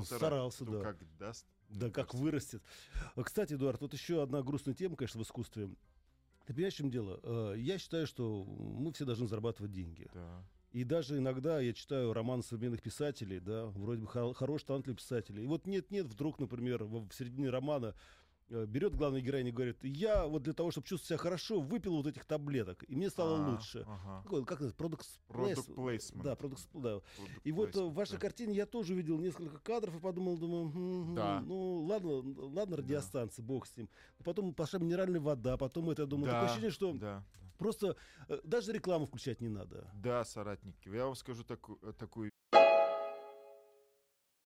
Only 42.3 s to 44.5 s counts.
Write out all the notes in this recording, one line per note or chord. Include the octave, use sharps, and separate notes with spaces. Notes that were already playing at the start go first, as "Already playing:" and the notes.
G#4 C#5 E5 G#5